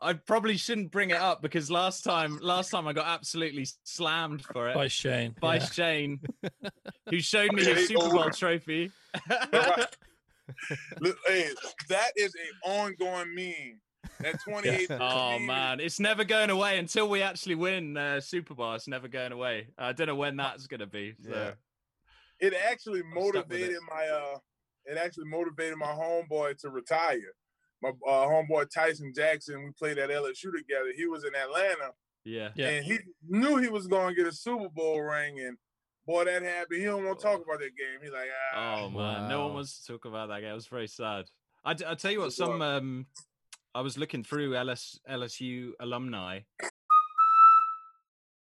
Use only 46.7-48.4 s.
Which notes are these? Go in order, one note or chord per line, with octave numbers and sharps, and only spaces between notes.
D#6
E6